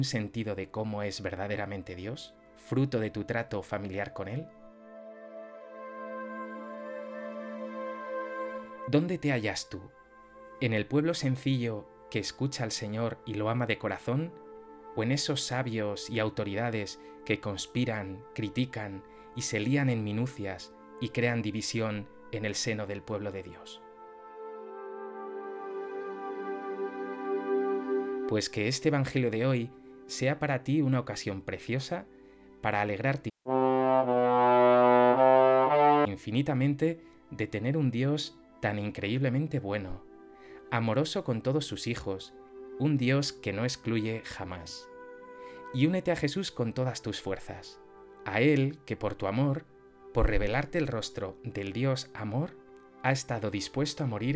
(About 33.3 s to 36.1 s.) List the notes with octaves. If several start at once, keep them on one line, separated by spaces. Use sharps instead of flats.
C3
B2
C3
D3